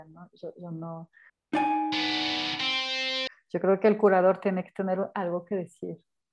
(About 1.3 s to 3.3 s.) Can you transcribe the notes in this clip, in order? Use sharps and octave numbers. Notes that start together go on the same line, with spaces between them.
D#4 D5 G#5
B3 D4
C4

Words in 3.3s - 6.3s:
yo creo que el curador tiene que tener algo que decir